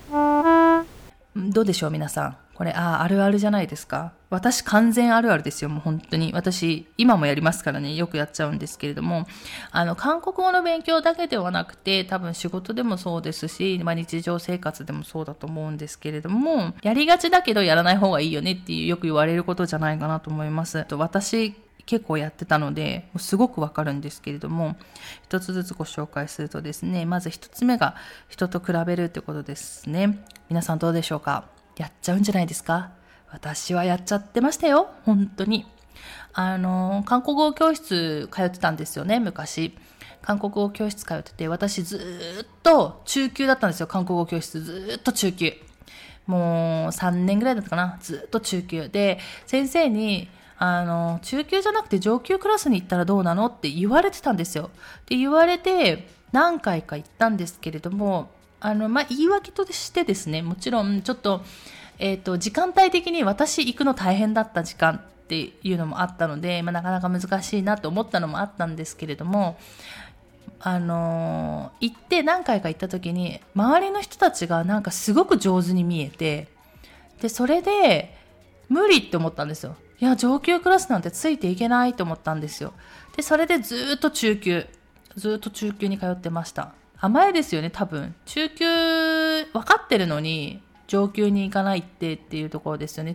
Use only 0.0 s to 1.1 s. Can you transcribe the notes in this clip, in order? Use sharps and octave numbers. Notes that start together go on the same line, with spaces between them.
D4
E4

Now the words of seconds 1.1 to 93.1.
どうでしょう、皆さん。これ、ああ、あるあるじゃないですか。私完全あるあるですよ、もう本当に。私、今もやりますからね、よくやっちゃうんですけれども、あの、韓国語の勉強だけではなくて、多分仕事でもそうですし、まあ日常生活でもそうだと思うんですけれども、やりがちだけどやらない方がいいよねっていうよく言われることじゃないかなと思います。私、結構やってたので、すごくわかるんですけれども、一つずつご紹介するとですね、まず一つ目が人と比べるってことですね。皆さんどうでしょうか？やっちゃうんじゃないですか？私はやっちゃってましたよ。本当に。あの、韓国語教室通ってたんですよね、昔。韓国語教室通ってて、私ずっと中級だったんですよ、韓国語教室。ずっと中級。もう3年ぐらいだったかな。ずっと中級。で、先生に、あの、中級じゃなくて上級クラスに行ったらどうなの？って言われてたんですよ。で、言われて、何回か行ったんですけれども、あの、まあ、言い訳としてですね、もちろん、ちょっと、えっ、ー、と、時間帯的に私行くの大変だった時間っていうのもあったので、まあ、なかなか難しいなと思ったのもあったんですけれども、あのー、行って何回か行った時に、周りの人たちがなんかすごく上手に見えて、で、それで、無理って思ったんですよ。いや、上級クラスなんてついていけないと思ったんですよ。で、それでずっと中級、ずっと中級に通ってました。甘いですよね、多分。中級、分かってるのに、上級に行かないってっていうところですよね。